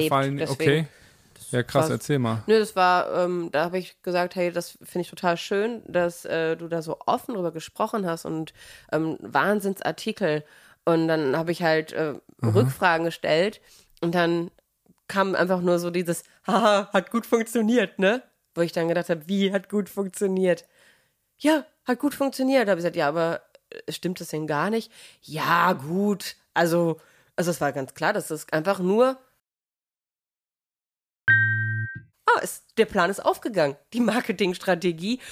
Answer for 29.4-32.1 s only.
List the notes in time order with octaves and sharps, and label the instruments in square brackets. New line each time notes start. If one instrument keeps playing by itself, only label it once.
[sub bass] A2 [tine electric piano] G6 A#6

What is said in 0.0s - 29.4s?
erlebt, Fallen. Deswegen. Okay. Ja, krass, erzähl mal. Nö, das war, ähm, da habe ich gesagt, hey, das finde ich total schön, dass äh, du da so offen drüber gesprochen hast und ähm, Wahnsinnsartikel. Und dann habe ich halt äh, Rückfragen gestellt und dann kam einfach nur so dieses, haha, hat gut funktioniert, ne? Wo ich dann gedacht habe, wie hat gut funktioniert? Ja, hat gut funktioniert. Da habe ich gesagt, ja, aber äh, stimmt das denn gar nicht? Ja, gut. Also, also es war ganz klar, dass das einfach nur,